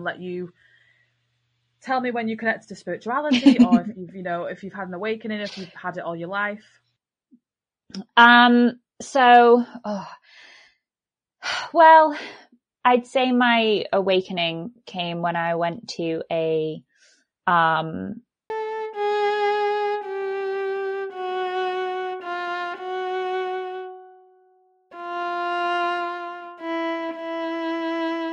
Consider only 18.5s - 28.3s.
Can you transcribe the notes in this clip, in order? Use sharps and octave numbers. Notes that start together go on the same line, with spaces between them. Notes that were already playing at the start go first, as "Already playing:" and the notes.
Already playing: A4
G#4
G4
F#4
F4
F#4
F4
E4
E4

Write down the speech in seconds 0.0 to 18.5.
let you tell me when you connect to spirituality or if you've you know if you've had an awakening if you've had it all your life. Um, so, oh, well, I'd say my awakening came when I went to a, um,